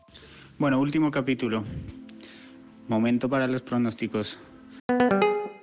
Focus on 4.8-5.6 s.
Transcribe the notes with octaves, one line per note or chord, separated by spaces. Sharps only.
B3
B3
G3
G#4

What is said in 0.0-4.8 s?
Bueno, último capítulo. Momento para los pronósticos.